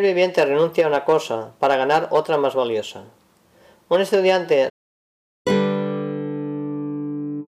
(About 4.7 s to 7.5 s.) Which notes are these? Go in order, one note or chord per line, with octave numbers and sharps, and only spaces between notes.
D3 G3 B4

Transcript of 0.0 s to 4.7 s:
viviente renuncia a una cosa para ganar otra más valiosa. Un estudiante